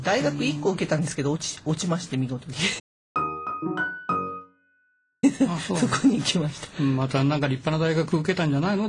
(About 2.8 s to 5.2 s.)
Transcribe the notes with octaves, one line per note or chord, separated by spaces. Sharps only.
D#2 D#6
D#6
D#3 F#3
F#6
F#1 D#6